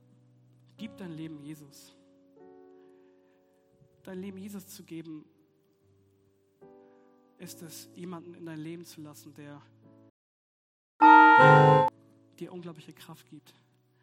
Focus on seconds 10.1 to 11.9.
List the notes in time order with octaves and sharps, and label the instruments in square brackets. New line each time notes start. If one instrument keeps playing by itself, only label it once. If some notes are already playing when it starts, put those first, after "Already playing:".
[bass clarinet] D#4 [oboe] A#4 [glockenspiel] A5
[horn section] G#2 B2 C4 [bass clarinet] D3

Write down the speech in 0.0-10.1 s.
Gib dein Leben Jesus. Dein Leben Jesus zu geben, ist es, jemanden in dein Leben zu lassen, der